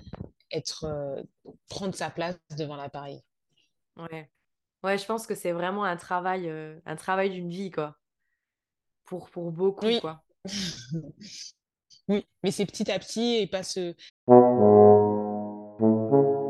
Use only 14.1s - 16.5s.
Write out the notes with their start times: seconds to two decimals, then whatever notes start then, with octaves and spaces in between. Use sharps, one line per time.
14.29 B2
14.58 G#2
15.80 A2
16.11 C#3